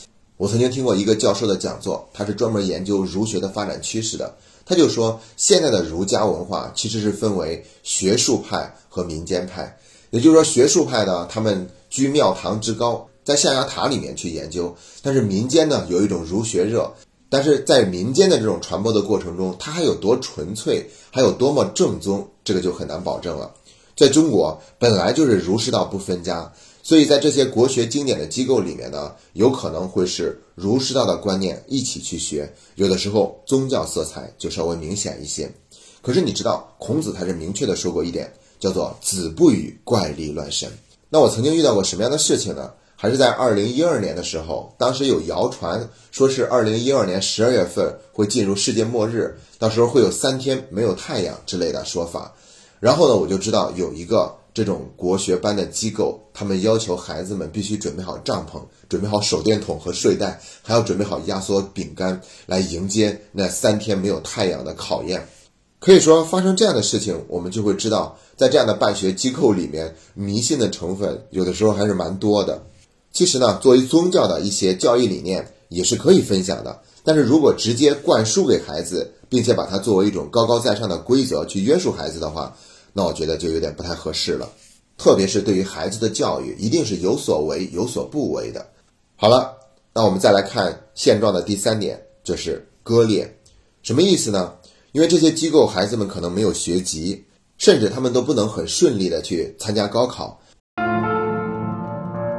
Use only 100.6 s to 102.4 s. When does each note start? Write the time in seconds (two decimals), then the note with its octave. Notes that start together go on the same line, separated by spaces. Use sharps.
100.77 A2 F4
100.95 F3
101.03 A4
101.11 A2
101.29 F3 A4
101.46 A2
101.63 F3
101.80 A#2
101.96 F3
102.14 A#2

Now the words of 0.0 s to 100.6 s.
我曾经听过一个教授的讲座，他是专门研究儒学的发展趋势的，他就说现在的儒家文化其实是分为学术派和民间派，也就是说学术派呢，他们居庙堂之高。在象牙塔里面去研究，但是民间呢有一种儒学热，但是在民间的这种传播的过程中，它还有多纯粹，还有多么正宗，这个就很难保证了。在中国本来就是儒释道不分家，所以在这些国学经典的机构里面呢，有可能会是儒释道的观念一起去学，有的时候宗教色彩就稍微明显一些。可是你知道，孔子他是明确的说过一点，叫做“子不语怪力乱神”。那我曾经遇到过什么样的事情呢？还是在二零一二年的时候，当时有谣传说是二零一二年十二月份会进入世界末日，到时候会有三天没有太阳之类的说法。然后呢，我就知道有一个这种国学班的机构，他们要求孩子们必须准备好帐篷、准备好手电筒和睡袋，还要准备好压缩饼干，来迎接那三天没有太阳的考验。可以说，发生这样的事情，我们就会知道，在这样的办学机构里面，迷信的成分有的时候还是蛮多的。其实呢，作为宗教的一些教育理念也是可以分享的，但是如果直接灌输给孩子，并且把它作为一种高高在上的规则去约束孩子的话，那我觉得就有点不太合适了，特别是对于孩子的教育，一定是有所为有所不为的。好了，那我们再来看现状的第三点，就是割裂，什么意思呢？因为这些机构孩子们可能没有学籍，甚至他们都不能很顺利的去参加高考，